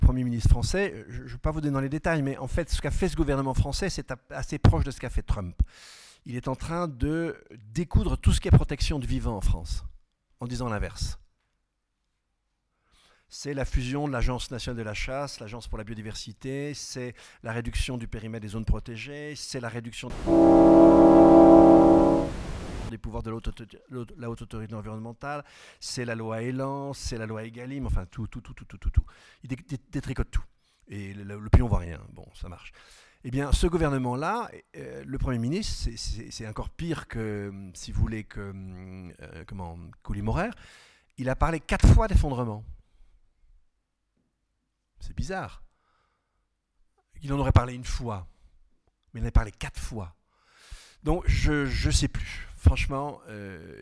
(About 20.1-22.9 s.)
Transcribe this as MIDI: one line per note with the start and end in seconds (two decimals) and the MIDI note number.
20.27 22.27 51
20.27 22.27 55
20.27 22.27 61
20.27 22.27 64